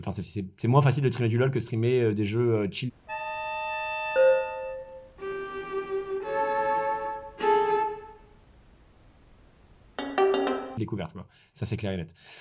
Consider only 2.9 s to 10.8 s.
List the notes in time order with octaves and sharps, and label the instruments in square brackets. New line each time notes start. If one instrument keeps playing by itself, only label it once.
[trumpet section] D#5 A5
[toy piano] C5
[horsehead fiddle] G4
A4 C#5
G#4 A4
[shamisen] C#4
G4
C#4
C4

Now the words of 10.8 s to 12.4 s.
découvertes, quoi. Ça, c'est clair et net.